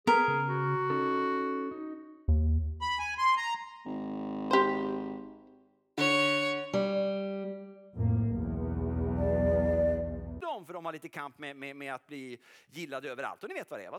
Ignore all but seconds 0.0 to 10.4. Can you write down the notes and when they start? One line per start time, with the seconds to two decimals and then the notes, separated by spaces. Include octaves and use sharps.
0.07 B3 G#4 A#4 B4
0.28 C#3
0.48 F#4
0.90 C#4 D#4 A4
1.71 D#4
2.28 D#2
2.81 B5
2.99 G#5
3.18 C6
3.37 A#5
3.86 G#1
4.51 G4 C5
5.98 D3 C#5
6.73 G3
7.95 F2 A2 A#3
8.29 B1 E2
9.17 D5